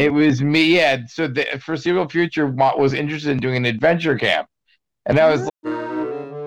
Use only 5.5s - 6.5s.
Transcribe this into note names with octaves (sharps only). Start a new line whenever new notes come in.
A#2 D#4
B2
D3
C#3
D3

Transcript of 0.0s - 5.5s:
It was me. Yeah. So the foreseeable future was interested in doing an adventure camp, and I was oh.